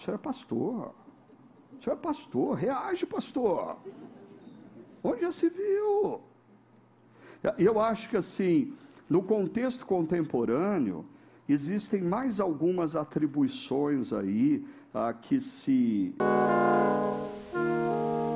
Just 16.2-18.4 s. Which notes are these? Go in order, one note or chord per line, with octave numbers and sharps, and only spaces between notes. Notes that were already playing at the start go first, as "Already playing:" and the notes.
Already playing: D3 G#3 B3 F#4
F4
D#3 A#3 F4
G#4